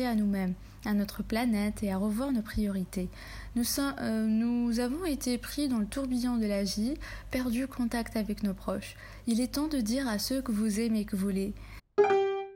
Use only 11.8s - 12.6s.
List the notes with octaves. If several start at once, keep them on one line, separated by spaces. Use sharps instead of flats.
G#4
G5
G4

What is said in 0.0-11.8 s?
à nous-mêmes, à notre planète et à revoir nos priorités. Nous, euh, nous avons été pris dans le tourbillon de la vie, perdu contact avec nos proches. Il est temps de dire à ceux que vous aimez que vous les